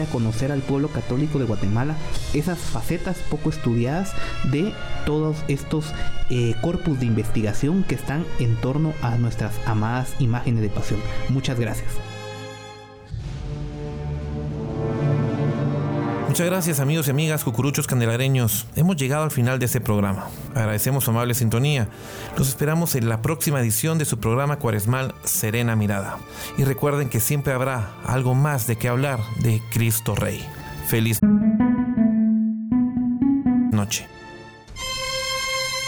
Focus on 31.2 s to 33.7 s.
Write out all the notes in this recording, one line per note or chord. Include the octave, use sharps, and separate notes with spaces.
G#3
A3
B3
B3
A3
B3
B3
C#4
B3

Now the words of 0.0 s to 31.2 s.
a conocer al pueblo católico de Guatemala esas facetas poco estudiadas de todos estos eh, corpus de investigación que están en torno a nuestras amadas imágenes de pasión. Muchas gracias. Muchas gracias amigos y amigas cucuruchos candelareños. Hemos llegado al final de este programa. Agradecemos su amable sintonía. Los esperamos en la próxima edición de su programa cuaresmal Serena Mirada. Y recuerden que siempre habrá algo más de qué hablar de Cristo Rey. Feliz